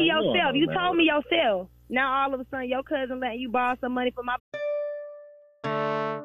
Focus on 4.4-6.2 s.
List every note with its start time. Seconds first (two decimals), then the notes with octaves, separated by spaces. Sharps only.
4.54 D5
5.64 D3 A3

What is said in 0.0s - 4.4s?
me Man, yourself. don't You know, told me yourself. Now all of a sudden your cousin letting you borrow some money from my.